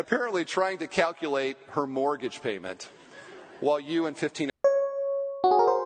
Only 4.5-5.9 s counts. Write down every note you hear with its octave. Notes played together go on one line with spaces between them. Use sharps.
C#5
F#4
G#4
A#4
C5